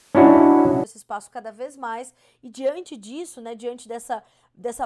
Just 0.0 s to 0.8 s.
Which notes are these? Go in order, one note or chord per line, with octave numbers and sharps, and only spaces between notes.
C#4 D4 E4 F#4 D#5